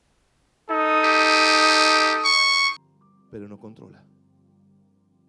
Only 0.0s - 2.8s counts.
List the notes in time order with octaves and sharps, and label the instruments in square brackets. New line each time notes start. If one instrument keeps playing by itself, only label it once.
[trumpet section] D#4 A4 D#6
[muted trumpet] G4
C#6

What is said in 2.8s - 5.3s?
pero no controla.